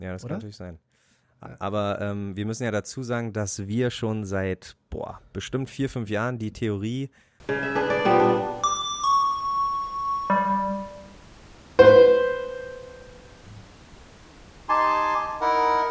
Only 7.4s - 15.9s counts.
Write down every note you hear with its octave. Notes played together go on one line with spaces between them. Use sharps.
C#3
E5
D4 G#4 B4
D5
A#2 G3 B3 C4
D4
D6
C#6
G3
B4 C5
D#4 G4 G#5 A5 C6
D#4 E4 A#4 F#5